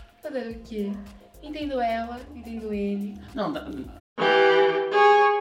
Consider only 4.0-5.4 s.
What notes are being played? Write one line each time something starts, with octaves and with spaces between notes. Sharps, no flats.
E3 G4
G#4 C#5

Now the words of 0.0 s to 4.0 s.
Fazer o quê? Entendo ela, entendo ele. Não, dá-